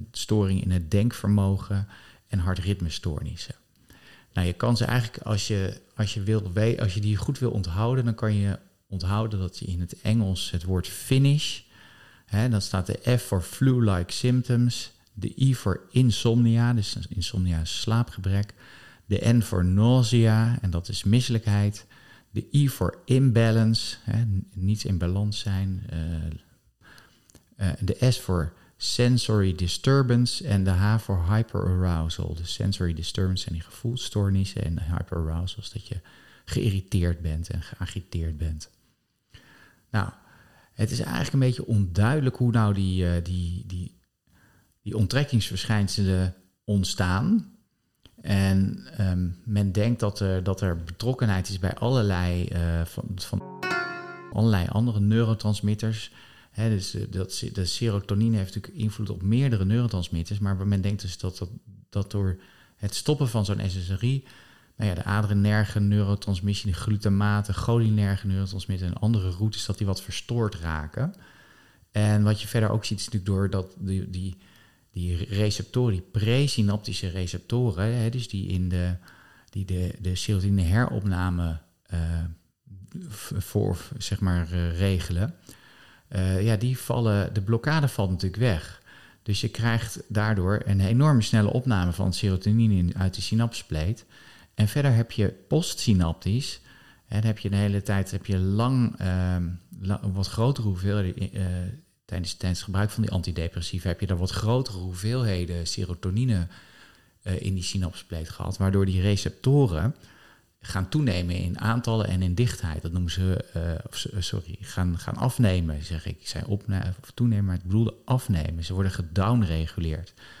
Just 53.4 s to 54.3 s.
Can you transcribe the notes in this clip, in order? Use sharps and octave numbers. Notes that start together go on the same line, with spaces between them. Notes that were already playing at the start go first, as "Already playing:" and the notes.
Already playing: C#3 F#3
F#4
F4